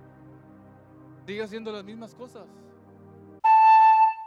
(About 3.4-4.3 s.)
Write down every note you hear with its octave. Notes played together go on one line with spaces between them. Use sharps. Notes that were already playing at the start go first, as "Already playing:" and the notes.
A5